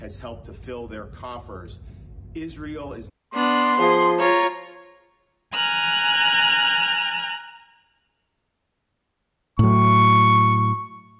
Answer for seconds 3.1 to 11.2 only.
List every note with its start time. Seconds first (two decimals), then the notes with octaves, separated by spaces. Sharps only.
3.34 B3 D4 C6
3.79 F3 G#4
4.19 F4 C#5 A#5
5.55 G#5 A#5 F6 F#6
9.59 A2 F#3 C#6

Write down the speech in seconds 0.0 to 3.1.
has helped to fill their coffers. Israel is